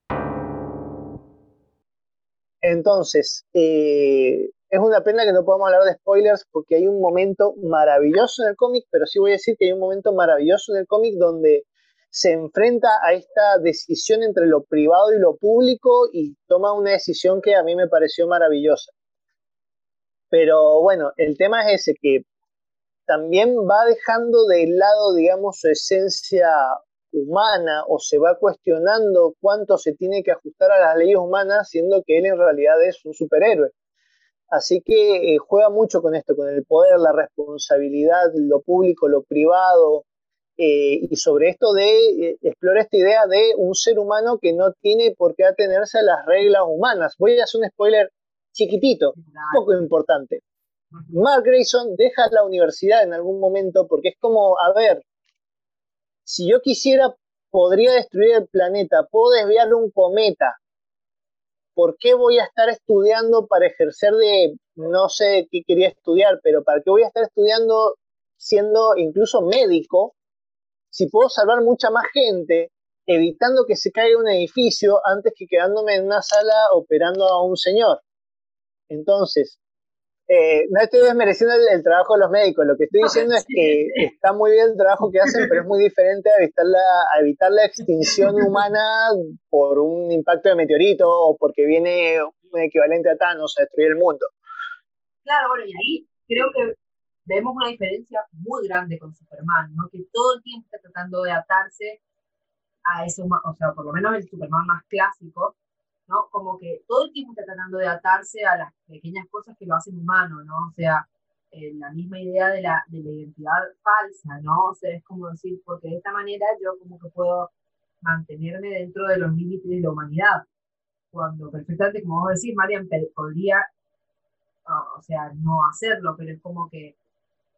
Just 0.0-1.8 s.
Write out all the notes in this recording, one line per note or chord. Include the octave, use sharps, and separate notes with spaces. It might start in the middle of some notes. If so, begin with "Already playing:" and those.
D2 G#2 C#3 C4 G4 B4